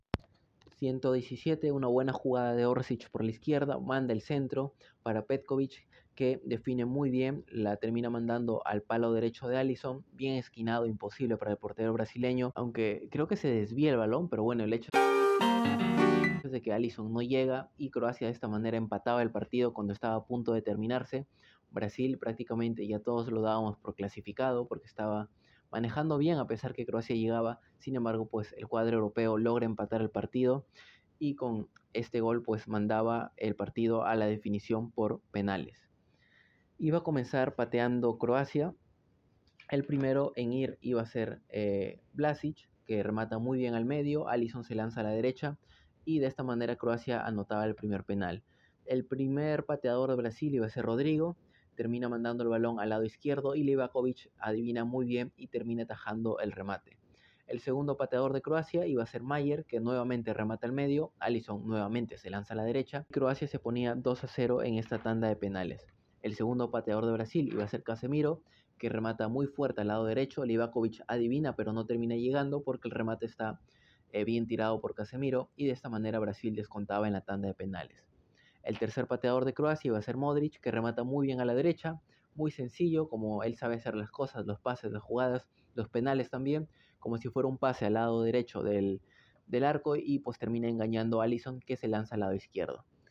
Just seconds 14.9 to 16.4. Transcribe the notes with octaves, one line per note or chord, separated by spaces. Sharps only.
C#4 G4 A#4 G5
G3 A#3 C5 A#5
G#2 D3 C#4
D#2 F#3 G3
D4 F#4 G4
B6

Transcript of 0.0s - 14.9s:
117, una buena jugada de Orsic por la izquierda, manda el centro para Petkovic que define muy bien, la termina mandando al palo derecho de Allison, bien esquinado, imposible para el portero brasileño, aunque creo que se desvía el balón, pero bueno, el hecho